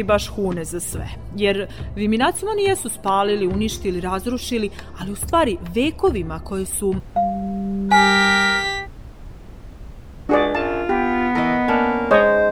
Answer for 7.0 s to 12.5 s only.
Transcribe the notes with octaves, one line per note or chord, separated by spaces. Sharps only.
G3 F5
G4 A#4 G#5 B6
C#2 D4 F#4 G#4 D5
F#2 F4 A5
B3 G4
E3 A#4 D#5
A#3 C#4 D4
G#3 D#4 C5 C#5 D#5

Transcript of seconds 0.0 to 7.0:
baš Hune za sve, jer Viminaciju oni jesu spalili, uništili, razrušili, ali u stvari vekovima koje su